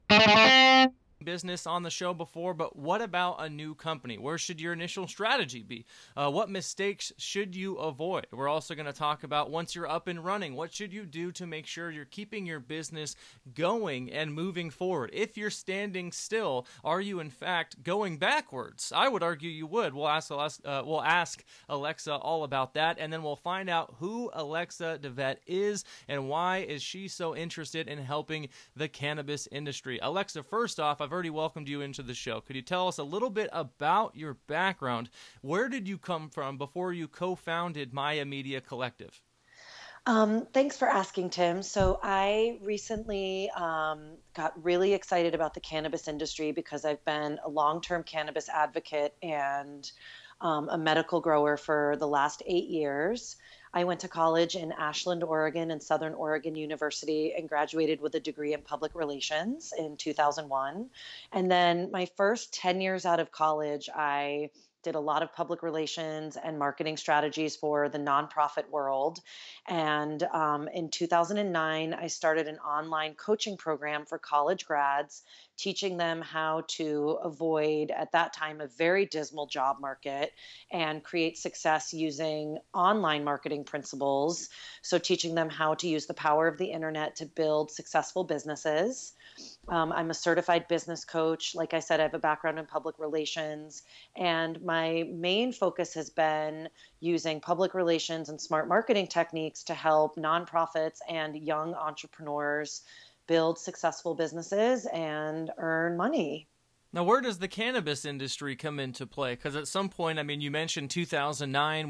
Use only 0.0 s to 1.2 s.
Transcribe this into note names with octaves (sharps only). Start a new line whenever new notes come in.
G#3
A3
G#3
A3
C4